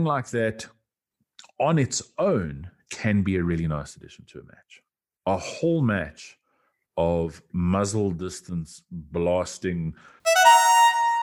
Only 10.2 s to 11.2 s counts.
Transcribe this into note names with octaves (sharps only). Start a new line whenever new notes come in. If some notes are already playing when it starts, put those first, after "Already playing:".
E5
F#5
A#5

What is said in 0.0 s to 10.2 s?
like that on its own can be a really nice addition to a match. A whole match of muzzle distance blasting